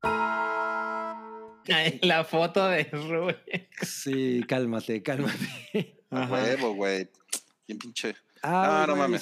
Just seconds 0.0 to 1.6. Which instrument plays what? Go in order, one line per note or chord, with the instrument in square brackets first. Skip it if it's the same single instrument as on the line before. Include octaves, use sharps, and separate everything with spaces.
[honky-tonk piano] A3 A#5 D#7 [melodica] E4 E5 [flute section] G#5 C6 F6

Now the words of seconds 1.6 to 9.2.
la foto de Rubén. sí, cálmate, cálmate. A huevo, güey. Bien pinche. Ah, no güey, mames.